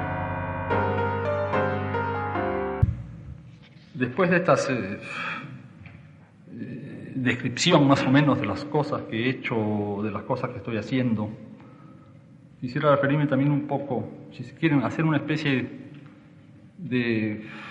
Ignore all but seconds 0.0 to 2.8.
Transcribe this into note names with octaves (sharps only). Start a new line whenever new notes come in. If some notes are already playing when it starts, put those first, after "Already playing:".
Already playing: G1 F2 D3
G2 D3 G#3 C4 A#4
A#4
D5
G2 D3 G#3 C4 C5
A#4
G#4
D2 D3 G3 C4 F4
G4